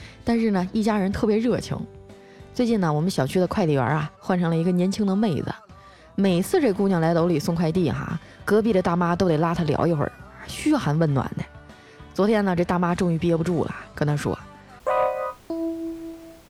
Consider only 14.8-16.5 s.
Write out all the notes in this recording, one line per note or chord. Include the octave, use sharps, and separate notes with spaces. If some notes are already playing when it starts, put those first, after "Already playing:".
C5 D5 D#5 F#5 B5 D#6
E4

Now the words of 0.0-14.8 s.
但是呢，一家人特别热情。最近呢，我们小区的快递员啊，换成了一个年轻的妹子。每次这姑娘来楼里送快递，哈，隔壁的大妈都得拉她聊一会儿，嘘寒问暖的。昨天呢，这大妈终于憋不住了，跟她说